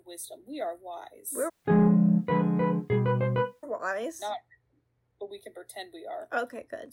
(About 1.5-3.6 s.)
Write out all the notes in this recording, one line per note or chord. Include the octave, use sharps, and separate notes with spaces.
D3 F3 G#3 G#4
D3 F3 G#3 B4
B4
B2 G3 G#4
B4
C5
B4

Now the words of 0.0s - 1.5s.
wisdom. We are wise. We're